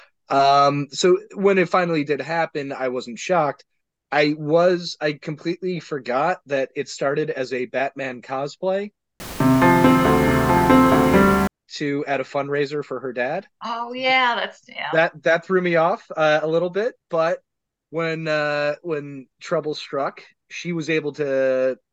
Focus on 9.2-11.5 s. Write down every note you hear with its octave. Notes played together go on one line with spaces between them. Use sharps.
C3
F3
C4
D2
C3
F3
C4
D2
G3